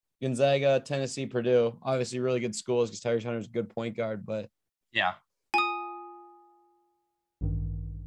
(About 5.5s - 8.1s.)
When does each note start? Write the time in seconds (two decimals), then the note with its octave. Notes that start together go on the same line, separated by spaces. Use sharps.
5.54 F4 G#5 D#6
7.41 A1 G2 D#3